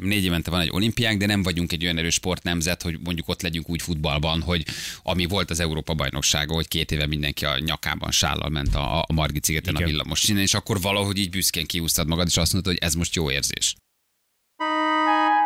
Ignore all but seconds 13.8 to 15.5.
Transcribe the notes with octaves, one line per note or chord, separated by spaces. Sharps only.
D#4 B5
G#5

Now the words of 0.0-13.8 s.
Négy évente van egy olimpiánk, de nem vagyunk egy olyan erős sportnemzet, hogy mondjuk ott legyünk úgy futballban, hogy ami volt az Európa bajnoksága, hogy két éve mindenki a nyakában sállal ment a, a Margit szigeten Igen. a villamos innen, és akkor valahogy így büszkén kiúztad magad, és azt mondod, hogy ez most jó érzés.